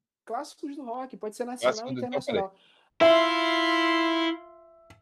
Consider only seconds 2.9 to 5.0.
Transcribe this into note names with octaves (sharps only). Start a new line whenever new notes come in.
E4 F4 E5 C6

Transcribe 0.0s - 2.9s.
Clássicos do rock, pode ser nacional ou internacional.